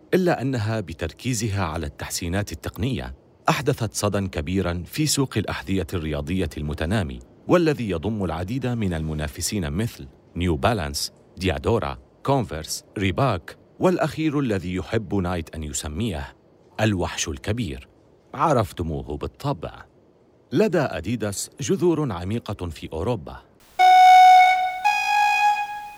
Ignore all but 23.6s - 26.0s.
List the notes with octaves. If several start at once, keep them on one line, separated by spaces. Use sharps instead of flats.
F#5
G#5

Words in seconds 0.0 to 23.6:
إلا أنها بتركيزها على التحسينات التقنية أحدثت صدى كبيرا في سوق الأحذية الرياضية المتنامي والذي يضم العديد من المنافسين مثل نيو بالانس ديادورا كونفرس ريباك والأخير الذي يحب نايت أن يسميه الوحش الكبير. عرفتموه بالطبع. لدى أديداس جذور عميقة في أوروبا.